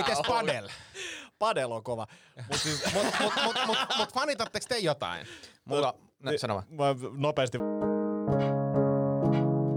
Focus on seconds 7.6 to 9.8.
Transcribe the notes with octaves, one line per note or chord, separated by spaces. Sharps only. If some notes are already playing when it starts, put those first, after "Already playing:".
Already playing: G#3 D#4 A#4
G#3 D#4 A#4
C#3 G#3 C#4
C#3 G#3 C#4
C#3 E3 G#3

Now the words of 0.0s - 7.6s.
Mites ole. padel? Padel on kova. Mut siis, Mut, mut, mut, mut, mut fanitatteko te jotain? Mulla, no, sano vaan. Mä nopeasti